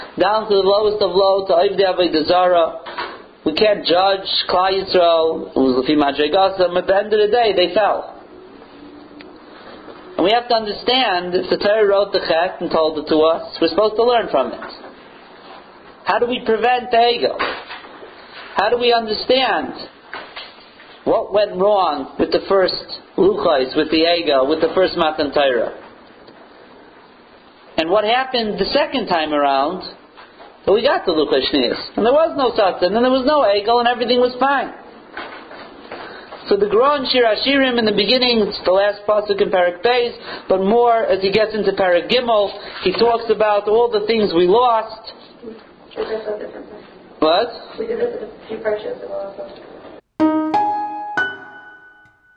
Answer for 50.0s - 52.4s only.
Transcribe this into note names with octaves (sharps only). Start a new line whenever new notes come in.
D#4
G#5
F#6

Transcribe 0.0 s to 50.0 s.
down to the lowest of low, to Ivdi Avodah Zarah. Can't judge Klal Yisrael, who's Lefi Madregasa, at the end of the day, they fell. And we have to understand, if the Torah wrote the Chet and told it to us, we're supposed to learn from it. How do we prevent the ego? How do we understand what went wrong with the first Luchais, with the ego, with the first Matan Torah? And what happened the second time around but we got the Luchashnias. And there was no Satan, and there was no Egel, and everything was fine. So the Gron Shir Ashirim in the beginning, it's the last pasuk in Parak Beis, but more as he gets into Parak Gimel, he talks about all the things we lost. What? We did this a few parishes ago.